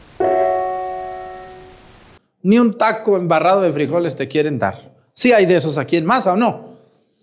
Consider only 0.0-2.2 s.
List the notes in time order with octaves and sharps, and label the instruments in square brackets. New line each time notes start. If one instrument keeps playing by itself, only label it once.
[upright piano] F#4 C#5 E5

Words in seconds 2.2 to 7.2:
Ni un taco embarrado de frijoles te quieren dar. Si hay de esos aquí en masa o no.